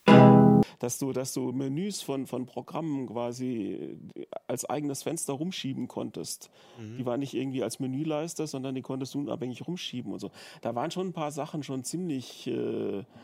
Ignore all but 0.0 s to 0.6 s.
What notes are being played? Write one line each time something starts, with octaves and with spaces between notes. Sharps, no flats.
F2 C3 E3 G#3 B4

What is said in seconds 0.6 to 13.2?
dass du, dass du Menüs von, von Programmen quasi als eigenes Fenster rumschieben konntest. Mhm. Die waren nicht irgendwie als Menüleiste, sondern die konntest du unabhängig rumschieben und so. Da waren schon ein paar Sachen schon ziemlich äh,